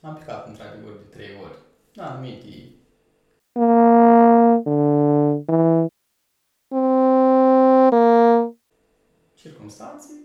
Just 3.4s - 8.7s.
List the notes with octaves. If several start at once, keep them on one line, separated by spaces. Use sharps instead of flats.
A#3
D3
E3
C4
A#3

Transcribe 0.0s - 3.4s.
Am picat într-adevăr de trei ori. În anumite